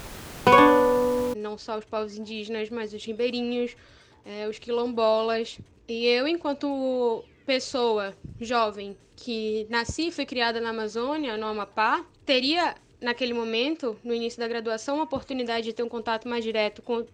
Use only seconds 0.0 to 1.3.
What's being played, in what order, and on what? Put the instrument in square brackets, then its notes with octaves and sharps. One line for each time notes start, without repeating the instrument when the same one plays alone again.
[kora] B3
C#5
D4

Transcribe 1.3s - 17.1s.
não só os povos indígenas, mas os ribeirinhos, é, os quilombolas. E eu, enquanto pessoa jovem que nasci e fui criada na Amazônia, no Amapá, teria naquele momento, no início da graduação, a oportunidade de ter um contato mais direto com,